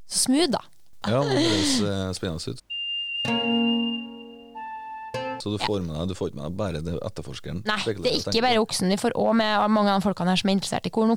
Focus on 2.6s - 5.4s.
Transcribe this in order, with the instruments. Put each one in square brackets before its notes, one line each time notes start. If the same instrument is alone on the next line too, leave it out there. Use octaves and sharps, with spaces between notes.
[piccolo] F7
[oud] A#3 C#4
[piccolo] A5
[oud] C4 [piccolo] A5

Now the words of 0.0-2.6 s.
så smooth, da. Ja, det høres eh, spennende ut.